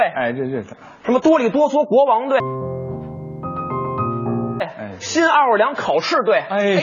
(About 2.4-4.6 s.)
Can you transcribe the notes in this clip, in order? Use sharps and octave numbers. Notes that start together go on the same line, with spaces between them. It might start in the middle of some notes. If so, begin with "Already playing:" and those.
Already playing: C3 C6
F2
D#2
D#2
F2 D#6
D#6
C3 C6
C6
A#2 D#6
A#1